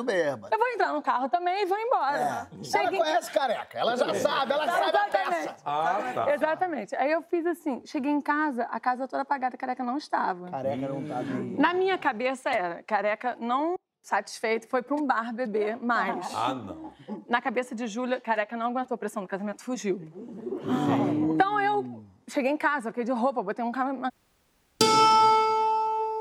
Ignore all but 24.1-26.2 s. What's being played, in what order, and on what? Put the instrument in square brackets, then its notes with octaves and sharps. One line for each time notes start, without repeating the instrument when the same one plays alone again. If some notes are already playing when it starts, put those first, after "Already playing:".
[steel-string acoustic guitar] A4